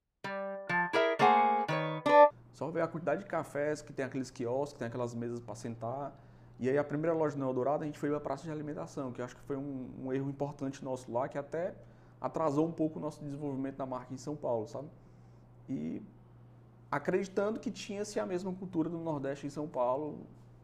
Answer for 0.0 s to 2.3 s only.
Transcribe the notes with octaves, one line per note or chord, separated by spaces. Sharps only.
G3
F3
E4 G#4 A#4 E5
A3 A#3 G#4 C5 F#5 G#5
D#3 B4 C#5
D4 B4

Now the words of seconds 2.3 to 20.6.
só vê a quantidade de cafés que tem aqueles quiosques, que tem aquelas mesas para sentar. E aí a primeira loja no Eldorado a gente foi para a praça de alimentação, que eu acho que foi um, um erro importante nosso lá, que até atrasou um pouco o nosso desenvolvimento da marca em São Paulo, sabe? E acreditando que tinha-se a mesma cultura do Nordeste em São Paulo